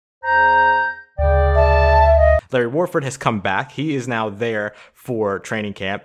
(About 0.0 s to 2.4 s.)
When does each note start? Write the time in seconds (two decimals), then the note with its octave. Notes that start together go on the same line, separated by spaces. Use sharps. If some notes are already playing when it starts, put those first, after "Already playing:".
0.24 E2 C5 A#5 G6
1.19 D2 C#3 D5 G5
1.55 E5 A5
2.16 D#5